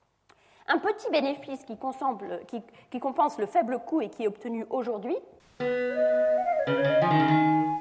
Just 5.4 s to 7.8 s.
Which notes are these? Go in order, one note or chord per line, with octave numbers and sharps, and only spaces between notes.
B3 B4
C#5
D#5
F#5
F5
D#5
C#5
C#3 B4
C#5
C#3
D#5
F3 G#5
D#3
C#3
D#3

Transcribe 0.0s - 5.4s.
un petit bénéfice qui, compense le faible coût et qui est obtenu aujourd'hui,